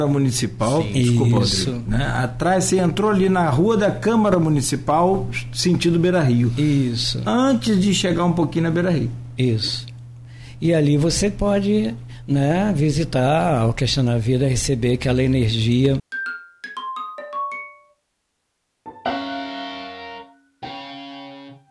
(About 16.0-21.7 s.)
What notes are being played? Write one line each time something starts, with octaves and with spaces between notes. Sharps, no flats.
G6
F6
G#6
C6
D#6
D5
C#6
C#7
A5
C#4 A#4 E5 F5 F#6
C#3 G5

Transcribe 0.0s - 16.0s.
Municipal. Sim. Desculpa, Isso. Rodrigo, né? Atrás, você entrou ali na rua da Câmara Municipal, sentido Beira Rio. Isso. Antes de chegar um pouquinho na Beira Rio. Isso. E ali você pode né, visitar a Orquestra na Vida, receber aquela energia